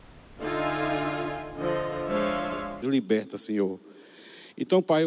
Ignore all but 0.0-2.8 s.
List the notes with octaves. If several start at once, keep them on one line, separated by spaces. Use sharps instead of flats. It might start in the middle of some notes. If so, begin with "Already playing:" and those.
D3 D#4 F4 E5 F5 G#5
D3 F3 D#5
F3 G#3 D4 C#5 E5 F5